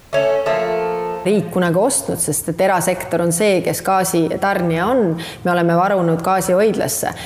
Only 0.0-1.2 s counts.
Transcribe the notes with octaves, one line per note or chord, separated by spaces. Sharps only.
A3 C#4
F3 A3 A#3